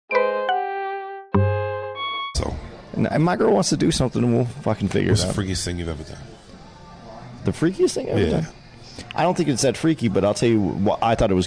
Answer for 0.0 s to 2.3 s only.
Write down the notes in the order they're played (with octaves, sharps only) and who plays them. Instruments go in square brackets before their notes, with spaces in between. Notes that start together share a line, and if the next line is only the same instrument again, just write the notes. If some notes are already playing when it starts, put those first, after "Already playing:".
[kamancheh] G#3 C5 [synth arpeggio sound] B4 D7
[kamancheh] G4 [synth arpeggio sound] F#5
[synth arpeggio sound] G2 [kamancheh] G#4 C5
[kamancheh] C#6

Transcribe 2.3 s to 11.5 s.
So, and my girl wants to do something, and we'll fucking figure what's it the out. freakiest thing you've ever done? The freakiest thing ever Yeah. done? I don't think it's that freaky, but I'll tell you what I thought it was